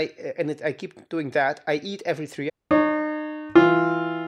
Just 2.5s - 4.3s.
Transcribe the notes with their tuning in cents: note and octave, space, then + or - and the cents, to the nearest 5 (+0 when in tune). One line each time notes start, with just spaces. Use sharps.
D#4 -35 C#5 +0
E3 -5 F4 +0